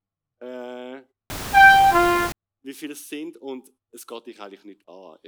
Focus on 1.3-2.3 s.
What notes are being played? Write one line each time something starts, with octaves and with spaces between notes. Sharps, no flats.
G5
F4